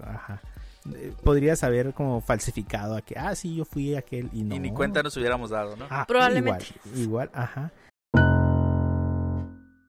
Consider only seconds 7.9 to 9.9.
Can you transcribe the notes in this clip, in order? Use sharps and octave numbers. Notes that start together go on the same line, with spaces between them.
F1 F#6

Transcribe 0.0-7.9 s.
Ajá. Podrías haber como falsificado a que, ah, sí, yo fui aquel y no. Y ni cuenta nos hubiéramos dado, ¿no? Ah, Probablemente. Igual, igual, ajá.